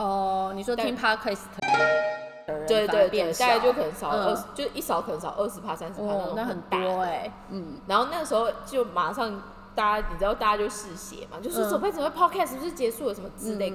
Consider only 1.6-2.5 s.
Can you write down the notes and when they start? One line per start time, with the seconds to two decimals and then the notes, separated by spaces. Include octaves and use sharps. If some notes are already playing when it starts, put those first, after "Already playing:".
1.62 G5
1.68 G#5
1.74 A#4
1.80 D#5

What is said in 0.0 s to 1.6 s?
哦，你说但听 podcast